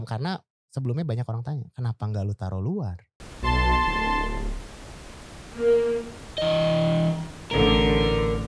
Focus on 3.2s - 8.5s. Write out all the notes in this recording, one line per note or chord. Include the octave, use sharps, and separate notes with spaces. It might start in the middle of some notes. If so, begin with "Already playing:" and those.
B1 A5 C6
D1
A#3
E3 D#5
A1 D3 A#4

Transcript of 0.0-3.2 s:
Karena sebelumnya banyak orang tanya, kenapa nggak lu taruh luar?